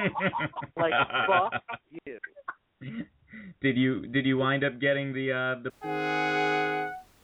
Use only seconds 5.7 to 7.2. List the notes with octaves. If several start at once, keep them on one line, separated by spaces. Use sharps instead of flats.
D#3 C4 G#4 F#5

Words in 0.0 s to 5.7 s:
Like fuck you. did you did you wind up getting the uh the